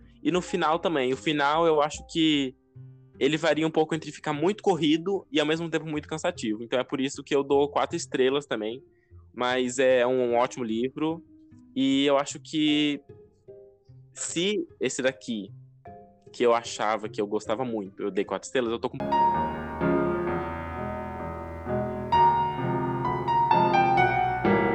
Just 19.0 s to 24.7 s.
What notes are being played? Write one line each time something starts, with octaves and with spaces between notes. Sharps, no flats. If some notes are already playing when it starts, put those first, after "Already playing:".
Already playing: D#2 C#3 F3 G#3 G#5
A#5
D#2
C#3 F3 G#3
E2
B2 G#3
E2
B2 G#3
D2 A#5
C3 F3 G#3
D2 B5
A#5
C3 F3 G#3 A5
G5
B1 F#5
A2 E3 G3 A#3